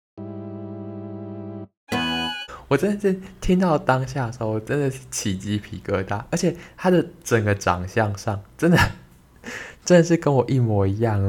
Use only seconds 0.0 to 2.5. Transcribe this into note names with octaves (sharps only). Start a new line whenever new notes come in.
G#2 G3 E4
E2 B3 G#5 F#6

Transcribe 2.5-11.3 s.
我真的是听到当下的时候，我真的是起鸡皮疙瘩。而且他的整个长相上，真的真的是跟我一模一样。